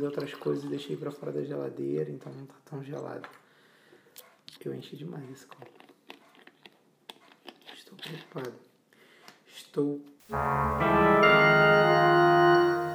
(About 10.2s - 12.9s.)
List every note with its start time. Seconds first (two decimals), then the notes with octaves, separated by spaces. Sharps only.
10.31 D2 C#3
10.80 E3 F3 G3 G#3 A4 D5 E5
11.23 F2 D#3 F5 F#6 A#6
11.84 F4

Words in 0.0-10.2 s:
outras coisas e deixei para fora da geladeira, então não está tão gelado. Eu enchi demais esse copo. Estou preocupado. Estou